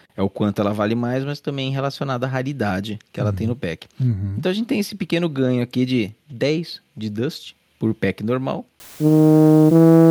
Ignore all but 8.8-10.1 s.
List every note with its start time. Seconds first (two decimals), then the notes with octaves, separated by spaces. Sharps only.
9.01 D#3
9.71 E3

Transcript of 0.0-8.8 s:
é o quanto ela vale mais, mas também relacionada à raridade que ela uhum. tem no pack. Uhum. Então a gente tem esse pequeno ganho aqui de 10 de Dust por pack normal